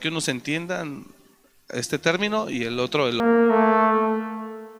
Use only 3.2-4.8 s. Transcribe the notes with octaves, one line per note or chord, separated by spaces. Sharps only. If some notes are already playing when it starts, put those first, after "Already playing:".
Already playing: A#3
A3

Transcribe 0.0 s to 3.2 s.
que unos entiendan este término y el otro el